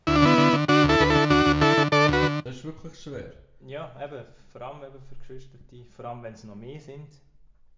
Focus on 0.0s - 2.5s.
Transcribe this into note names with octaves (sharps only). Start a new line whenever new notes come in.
D2 E4
D4
D3 B3 E4
D3
D3
D3 D4 F#4
D2
E4 A4
D2 B4
E4 A4
D3
D2 D4 F#4
D2
D3 E4 A4
D3
D3 A4 D5
D2 F#4 B4
D3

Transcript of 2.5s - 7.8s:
Das ist wirklich schwer. Ja, eben, vor allem eben für Geschwister, die, vor allem wenn es noch mehr sind.